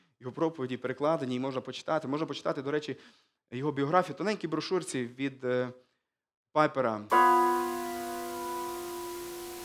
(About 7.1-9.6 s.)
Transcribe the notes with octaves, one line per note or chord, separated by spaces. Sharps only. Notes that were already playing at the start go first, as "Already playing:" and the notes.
B3 F4 B4 C#5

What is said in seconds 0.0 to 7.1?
його проповіді перекладені, і можна почитати. Можна почитати, до речі, його біографію, тоненькій брошурці від Пайпера.